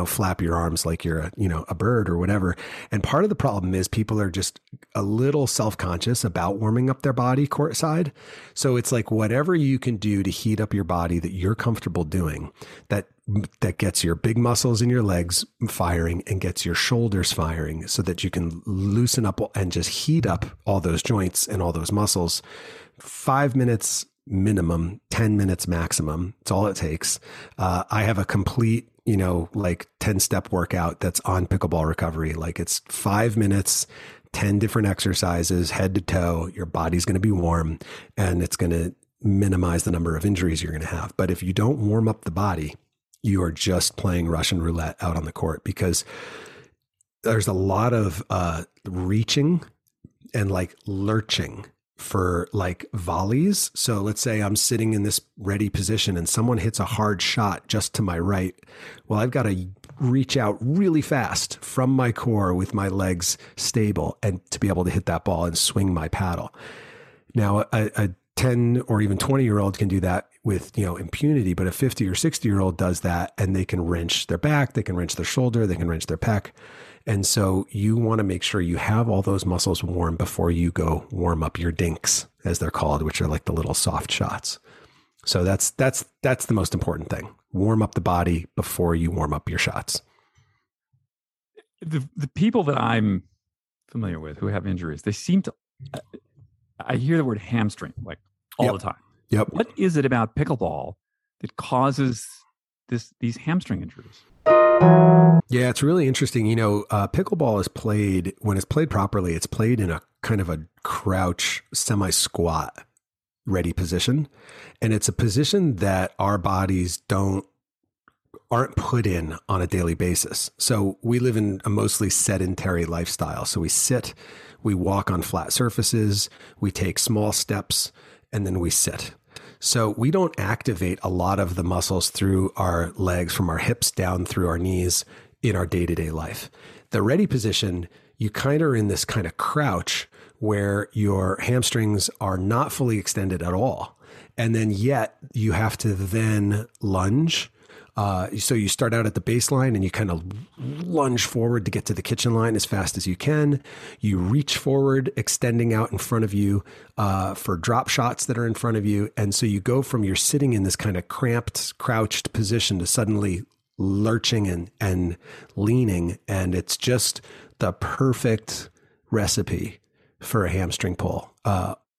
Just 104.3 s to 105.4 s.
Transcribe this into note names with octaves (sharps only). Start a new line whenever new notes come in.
F4 F#4 A#4 D#5
E3 F#3 G#5